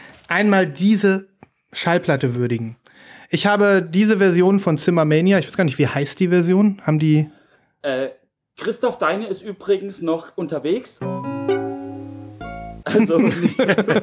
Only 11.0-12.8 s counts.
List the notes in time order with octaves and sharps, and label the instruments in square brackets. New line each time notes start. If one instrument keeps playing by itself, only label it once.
[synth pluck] C3 [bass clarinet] F#3 [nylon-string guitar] B4 G5
[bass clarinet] A2 [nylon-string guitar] C#4
[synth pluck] G4 F#5
[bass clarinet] G#2
[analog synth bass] A1 [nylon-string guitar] C#5 F5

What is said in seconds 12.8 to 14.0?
Also nicht, dass